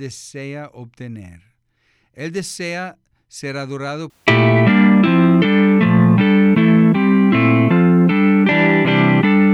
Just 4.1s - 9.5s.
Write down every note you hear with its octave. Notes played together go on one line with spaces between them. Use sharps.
A#2 A3 E4 G4
G3 A#3 D4
F3 C4 E4
G3 D4 A4
A#2 F3 A3
G3 D4 A4
E3 A3 E4 A4
G3 C4 G4
A#2 A3 C4 E4
F3 C4 F4 A4
G3 D4 A4
E3 G3 D4 G4
C3 E3 G3 D4 G4
G3 D4 A4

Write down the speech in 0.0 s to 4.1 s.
desea obtener. Él desea ser adorado